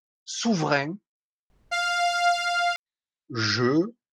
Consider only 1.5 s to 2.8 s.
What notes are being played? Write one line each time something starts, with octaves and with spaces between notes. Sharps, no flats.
F5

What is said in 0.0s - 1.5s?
souverain,